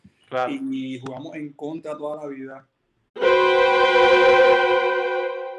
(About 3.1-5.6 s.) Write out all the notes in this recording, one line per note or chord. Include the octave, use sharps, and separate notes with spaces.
F#4 B4 C5 G5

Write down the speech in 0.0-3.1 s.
Claro. y jugamos en contra toda la vida.